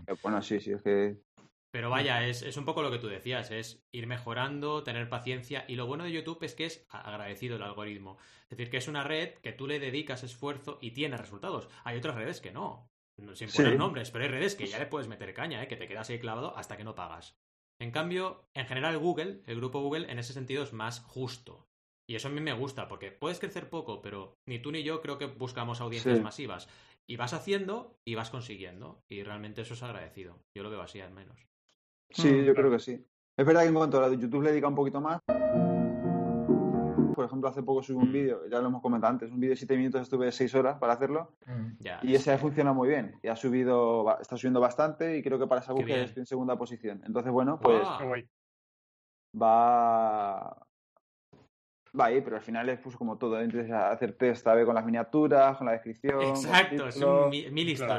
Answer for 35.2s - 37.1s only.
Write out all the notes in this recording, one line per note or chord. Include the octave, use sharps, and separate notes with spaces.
C2 D#5
A#2 F3
C2
A#2 F3
D#2
D3 G3
D#2
D3 G3